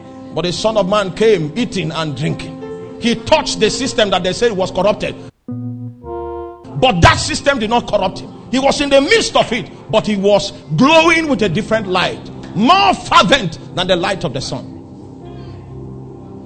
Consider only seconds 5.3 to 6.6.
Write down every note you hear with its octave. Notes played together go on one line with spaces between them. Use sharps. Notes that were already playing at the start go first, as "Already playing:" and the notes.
A#2 B3
D2 F4 A#4